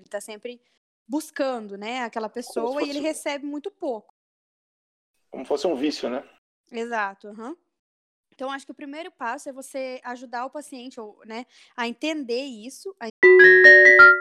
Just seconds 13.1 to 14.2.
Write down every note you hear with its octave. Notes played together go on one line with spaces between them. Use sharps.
F#4 B6
G#6
A#6
D5 A#6
B6
F6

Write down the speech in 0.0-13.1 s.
ele tá sempre buscando, né, aquela pessoa e ele recebe muito pouco. Como fosse um vício, né? Exato, aham. Então, acho que o primeiro passo é você ajudar o paciente, ou, né, a entender isso, a